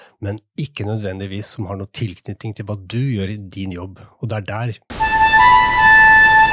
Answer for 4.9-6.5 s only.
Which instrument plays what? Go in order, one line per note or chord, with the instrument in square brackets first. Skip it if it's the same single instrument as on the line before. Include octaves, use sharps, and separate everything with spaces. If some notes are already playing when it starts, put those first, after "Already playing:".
[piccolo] A5
A5
B5
A5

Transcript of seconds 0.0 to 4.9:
men ikke nødvendigvis som har noe tilknytning til hva du gjør i din jobb. Og det er der